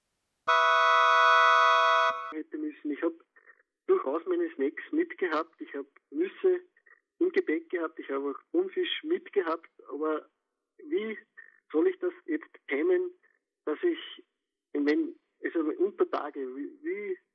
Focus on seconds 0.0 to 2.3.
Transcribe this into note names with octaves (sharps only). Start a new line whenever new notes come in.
B4 E5 C#6 D#6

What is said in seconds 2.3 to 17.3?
hätte müssen. Ich habe durchaus meine Snacks mitgehabt. Ich habe Nüsse im Gepäck gehabt. Ich habe auch Thunfisch mitgehabt. Aber wie soll ich das jetzt timen, dass ich, wenn, also unter Tage, wie, wie,